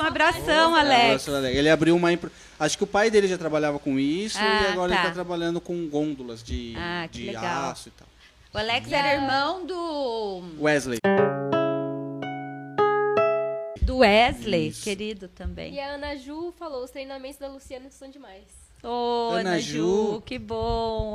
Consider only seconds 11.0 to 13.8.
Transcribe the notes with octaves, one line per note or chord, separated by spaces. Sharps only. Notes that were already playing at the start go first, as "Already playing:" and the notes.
G3
C#3
E4
F#5
G#4
E5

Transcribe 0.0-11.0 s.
Um abração, É, o Alex. professor Alex. Ele abriu uma empresa. Acho que o pai dele já trabalhava com isso Ah, e agora tá. ele está trabalhando com gôndolas de, Ah, de legal. aço e tal. O Alex E a- era irmão do, Wesley.